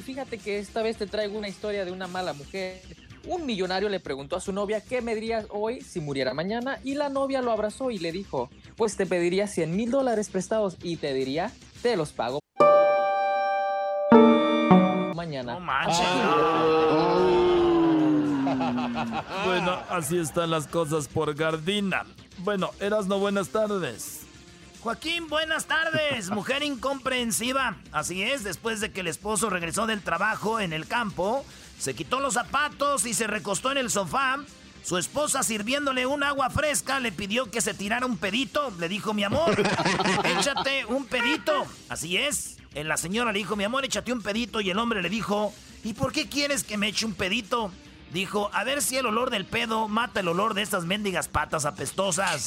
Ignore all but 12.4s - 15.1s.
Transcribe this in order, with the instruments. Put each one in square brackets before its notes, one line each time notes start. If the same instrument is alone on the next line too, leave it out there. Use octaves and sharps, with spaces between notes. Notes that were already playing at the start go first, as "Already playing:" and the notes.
[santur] D5 [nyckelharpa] G5
[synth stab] A#3 A4 [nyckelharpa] D#4 D6
[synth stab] F#3